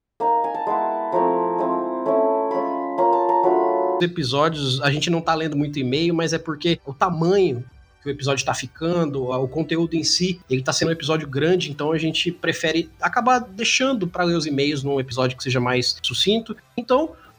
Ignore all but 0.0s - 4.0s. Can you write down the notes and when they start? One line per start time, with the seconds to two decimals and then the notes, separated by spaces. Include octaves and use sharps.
0.20 A#3 D#4 A#5
0.44 G#5
0.54 A5
0.67 G#3 B3 E4
1.12 F3 A3 C4 E4 A#5
1.58 G#3 C4 E4
2.06 A3 C#4 E4
2.51 G#3 C#4 F4 B5
2.98 A#3 C#4 F4 A#5
3.13 A5
3.29 A#5
3.43 F#3 A3 D4 F4 B5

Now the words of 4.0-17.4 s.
episódios a gente não tá lendo muito e-mail, mas é porque o tamanho que o episódio tá ficando, o conteúdo em si, ele tá sendo um episódio grande, então a gente prefere acabar deixando para ler os e-mails num episódio que seja mais sucinto. Então,